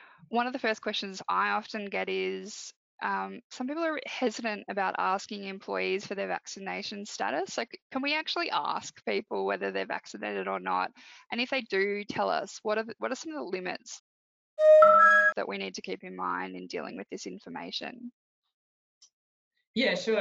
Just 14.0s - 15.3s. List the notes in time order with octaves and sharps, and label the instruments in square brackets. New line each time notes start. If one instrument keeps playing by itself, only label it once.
[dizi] D#5
[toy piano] E6
[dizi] G#6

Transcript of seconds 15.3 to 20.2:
that we need to keep in mind in dealing with this information? Yeah, sure.